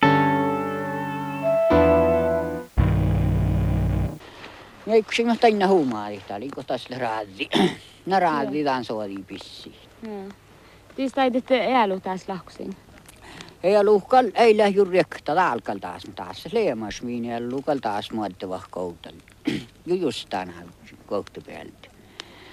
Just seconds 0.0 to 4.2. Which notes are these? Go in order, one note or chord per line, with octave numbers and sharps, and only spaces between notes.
G2 D3 C#4 A4
E5
E2 F3 B3 D4 E4 B4
B1 G2 D#3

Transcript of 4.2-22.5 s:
ja haigus ei mõtle aina huumari, ta oli kohtas raadi, no raadi ta on soodi pissi. siis ta ei tee ealu taas lahkusin ja luhkal ei lähe ju rekta alkal taas, taas leemas, minä lukal taas muottava koutalla. Ju just tänään kohtu päältä.